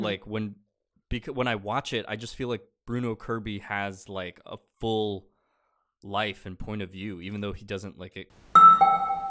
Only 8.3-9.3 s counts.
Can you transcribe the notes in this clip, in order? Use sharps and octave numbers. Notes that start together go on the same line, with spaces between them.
E6
G5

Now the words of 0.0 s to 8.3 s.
like when because when I watch it, I just feel like Bruno Kirby has like a full life and point of view, even though he doesn't like it.